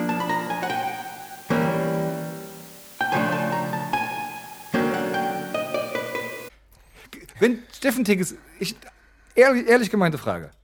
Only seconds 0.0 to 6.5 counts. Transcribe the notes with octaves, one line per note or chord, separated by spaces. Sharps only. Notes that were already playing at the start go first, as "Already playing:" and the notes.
Already playing: F3 A#3 D4
A5
B5
A#5
G#5
F#5
G5
E3 G3 A#3 C#4
G5
C#3 F3 A3 D4 G#5
A5
A#5
A5
G#5
D3 F#3 A#3 C#4 G5
F#5
G5
D#5
D5
B4
B4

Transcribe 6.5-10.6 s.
wenn Steffen Tigges, ich, ehrlich, ehrlich gemeinte Frage.